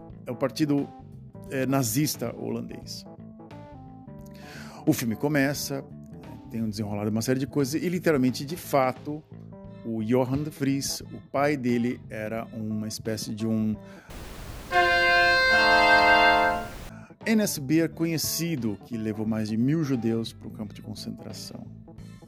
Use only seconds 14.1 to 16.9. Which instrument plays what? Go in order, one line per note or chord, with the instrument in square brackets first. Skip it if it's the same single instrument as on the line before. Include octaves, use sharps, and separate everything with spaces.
[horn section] F4 [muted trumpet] C5
[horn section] A3 D#4 F5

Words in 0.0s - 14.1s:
é o Partido é, Nazista holandês. O filme começa, tem um desenrolar de uma série de coisas e literalmente, de fato, o Johan de Vries, o pai dele era uma espécie de um